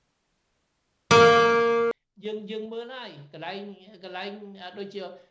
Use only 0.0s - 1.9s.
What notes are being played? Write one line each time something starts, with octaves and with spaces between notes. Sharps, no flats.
A#3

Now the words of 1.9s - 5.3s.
យើងយើងមើលហើយកន្លែងកន្លែងដូចជា